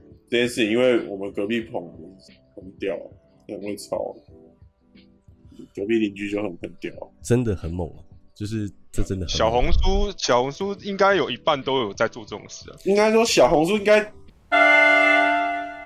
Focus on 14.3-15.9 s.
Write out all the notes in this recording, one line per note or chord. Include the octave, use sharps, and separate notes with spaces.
D4 G4 E5 F5